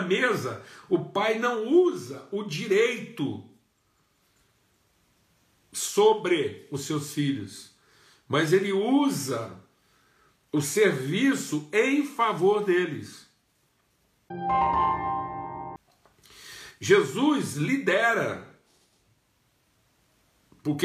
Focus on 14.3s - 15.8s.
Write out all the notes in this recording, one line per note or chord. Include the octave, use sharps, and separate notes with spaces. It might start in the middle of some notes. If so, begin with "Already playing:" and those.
Already playing: F3 G5
C6
A#5
A5 C6